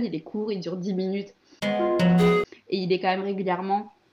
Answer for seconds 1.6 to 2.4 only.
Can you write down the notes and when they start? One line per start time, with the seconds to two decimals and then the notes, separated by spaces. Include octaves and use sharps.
1.62 G#3 B3
1.79 F4
1.99 F3 F#3
2.19 G#4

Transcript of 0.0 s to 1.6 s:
Il est court, il dure 10 minutes